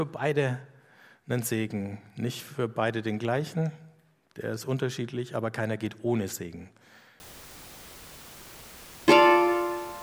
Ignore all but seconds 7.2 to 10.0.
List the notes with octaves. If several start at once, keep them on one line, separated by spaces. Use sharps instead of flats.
F4 A4 D5 F5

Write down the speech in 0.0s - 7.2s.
beide einen Segen. Nicht für beide den gleichen, der ist unterschiedlich, aber keiner geht ohne Segen